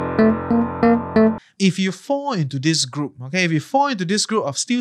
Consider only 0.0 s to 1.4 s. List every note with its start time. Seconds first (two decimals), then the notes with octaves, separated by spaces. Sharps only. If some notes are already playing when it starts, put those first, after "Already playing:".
Already playing: F1 F2 C3
0.19 A3
0.51 A#3
0.83 A#3
1.16 A3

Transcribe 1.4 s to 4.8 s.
if you fall into this group, okay, if you fall into this group of still